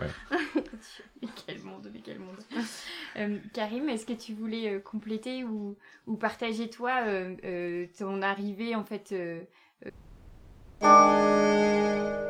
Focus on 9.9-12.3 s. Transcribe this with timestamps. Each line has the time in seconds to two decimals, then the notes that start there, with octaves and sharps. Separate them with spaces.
10.83 D#3 G#3 D4